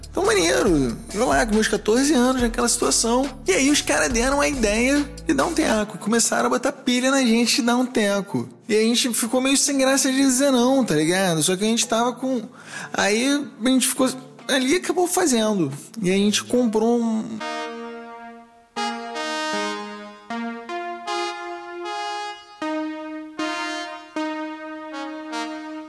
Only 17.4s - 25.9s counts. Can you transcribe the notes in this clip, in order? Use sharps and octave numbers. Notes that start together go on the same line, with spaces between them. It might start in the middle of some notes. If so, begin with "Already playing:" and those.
Already playing: A#3 D#4
A#3 G#4
D#4
G#3
A#3
F4
F4 G#4
G#4
D#4
D#4 F4
D#4
C#4
A#3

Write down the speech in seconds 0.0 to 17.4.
Então, maneiro. Eu lá com meus 14 anos naquela situação. E aí os caras deram a ideia de dar um teco. Começaram a botar pilha na gente e dar um teco. E a gente ficou meio sem graça de dizer não, tá ligado? Só que a gente tava com. Aí a gente ficou ali acabou fazendo. E a gente comprou um.